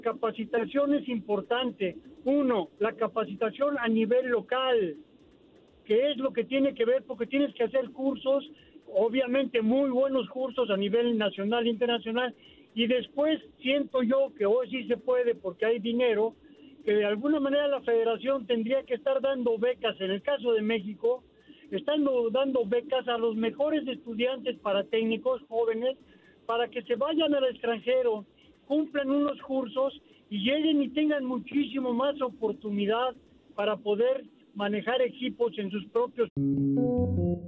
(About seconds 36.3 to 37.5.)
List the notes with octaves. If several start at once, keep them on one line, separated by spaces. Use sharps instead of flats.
C#3
C#3
B3
F#2
F3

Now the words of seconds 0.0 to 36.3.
capacitación es importante. Uno, la capacitación a nivel local, que es lo que tiene que ver, porque tienes que hacer cursos, obviamente muy buenos cursos a nivel nacional e internacional, y después siento yo que hoy sí se puede porque hay dinero, que de alguna manera la federación tendría que estar dando becas, en el caso de México, están dando becas a los mejores estudiantes para técnicos jóvenes para que se vayan al extranjero, cumplan unos cursos y lleguen y tengan muchísimo más oportunidad para poder manejar equipos en sus propios